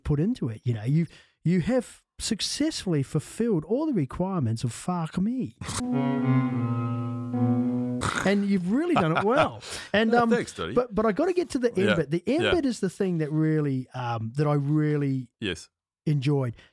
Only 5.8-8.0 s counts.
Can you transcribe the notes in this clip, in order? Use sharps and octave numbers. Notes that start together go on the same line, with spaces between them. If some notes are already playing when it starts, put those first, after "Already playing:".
Already playing: B3
C#3
C3
A#2
A#2 B3
B2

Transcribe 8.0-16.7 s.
and you've really done it well. And um, thanks, But but I got to get to the end yeah. bit. The end yeah. bit is the thing that really um, that I really yes enjoyed